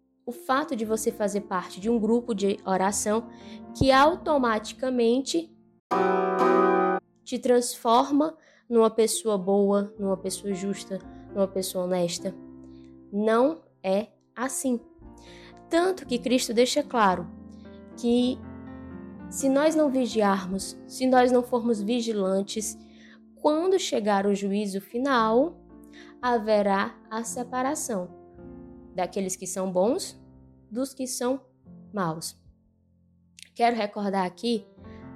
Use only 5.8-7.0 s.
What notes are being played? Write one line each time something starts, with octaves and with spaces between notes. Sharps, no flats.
F#3 B3 E4 G4
F#3 B3 E4 G4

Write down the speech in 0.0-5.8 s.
o fato de você fazer parte de um grupo de oração que automaticamente